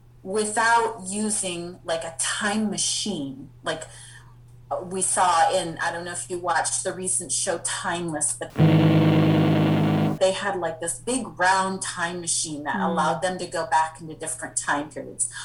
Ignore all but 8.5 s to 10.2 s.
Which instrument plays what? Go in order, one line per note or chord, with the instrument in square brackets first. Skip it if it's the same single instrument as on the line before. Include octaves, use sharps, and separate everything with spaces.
[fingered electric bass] G#2 D#3 E3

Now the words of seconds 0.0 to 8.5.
without using like a time machine. Like uh, we saw in i don't know if you watched the recent show timeless but